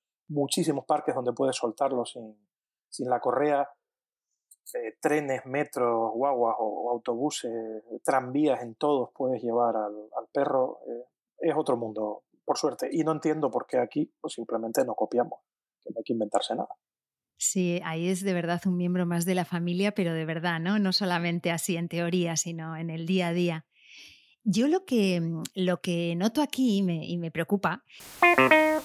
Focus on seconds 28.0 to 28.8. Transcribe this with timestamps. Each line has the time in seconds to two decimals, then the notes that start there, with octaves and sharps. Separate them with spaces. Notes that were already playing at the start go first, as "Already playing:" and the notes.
28.22 F4
28.38 C3
28.51 D#4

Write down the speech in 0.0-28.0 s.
muchísimos parques donde puedes soltarlos sin, la correa, eh, trenes, metros, guaguas o, autobuses, tranvías, en todos puedes llevar al, perro. Eh, es otro mundo, por suerte. Y no entiendo por qué aquí pues simplemente no copiamos, que no hay que inventarse nada. Sí, ahí es de verdad un miembro más de la familia, pero de verdad, ¿no? No solamente así en teoría, sino en el día a día. Yo lo que, mm, lo que noto aquí y me, y me preocupa